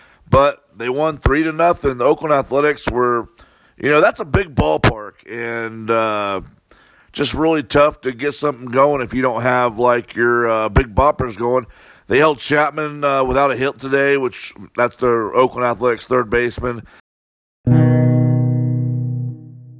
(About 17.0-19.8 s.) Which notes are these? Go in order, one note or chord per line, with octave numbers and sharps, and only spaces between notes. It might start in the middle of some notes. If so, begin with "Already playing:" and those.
B2 D#3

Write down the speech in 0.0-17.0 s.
but they won three to nothing. The Oakland Athletics were, you know, that's a big ballpark and uh, just really tough to get something going if you don't have like your uh, big boppers going. They held Chapman uh, without a hit today, which that's the Oakland Athletics third baseman.